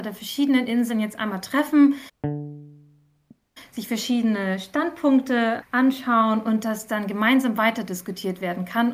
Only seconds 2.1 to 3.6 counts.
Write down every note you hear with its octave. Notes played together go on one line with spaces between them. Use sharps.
D3